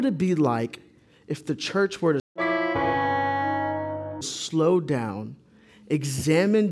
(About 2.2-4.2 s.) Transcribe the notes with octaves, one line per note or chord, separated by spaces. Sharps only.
F3 E4 C#5 D6 B6
G1 C3 C#4 B4 C#6
D#4